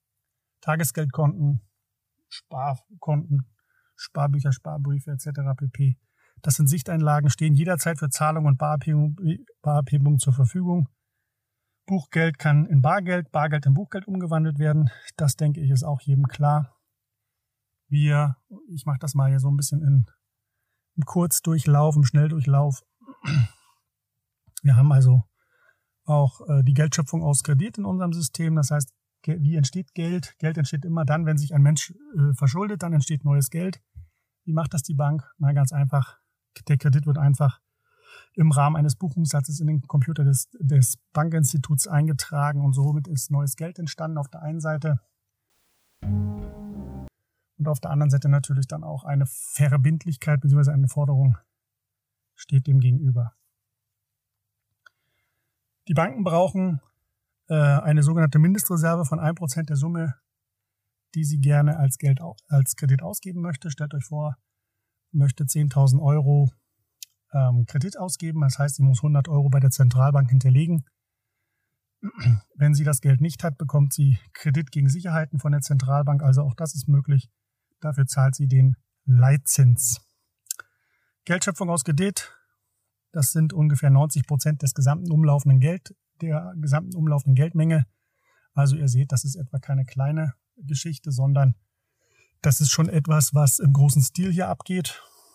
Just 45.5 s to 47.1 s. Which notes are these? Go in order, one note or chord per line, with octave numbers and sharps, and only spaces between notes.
G2 D#3 G#3
B3 D#4
C#2 C3 G3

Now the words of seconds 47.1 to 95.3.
und auf der anderen Seite natürlich dann auch eine Verbindlichkeit bzw. eine Forderung steht dem gegenüber. Die Banken brauchen äh, eine sogenannte Mindestreserve von 1% der Summe, die sie gerne als Geld als Kredit ausgeben möchte. Stellt euch vor, möchte 10.000 Euro ähm, Kredit ausgeben. Das heißt, sie muss 100 Euro bei der Zentralbank hinterlegen. Wenn sie das Geld nicht hat, bekommt sie Kredit gegen Sicherheiten von der Zentralbank. Also auch das ist möglich. Dafür zahlt sie den Leitzins. Geldschöpfung aus Kredit, das sind ungefähr 90 Prozent des gesamten umlaufenden Geld, der gesamten umlaufenden Geldmenge. Also ihr seht, das ist etwa keine kleine Geschichte, sondern das ist schon etwas, was im großen Stil hier abgeht.